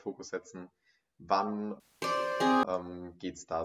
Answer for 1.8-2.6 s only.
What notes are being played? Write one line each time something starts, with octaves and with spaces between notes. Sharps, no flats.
C5 D5
C4 G#4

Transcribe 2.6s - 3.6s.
ähm, es da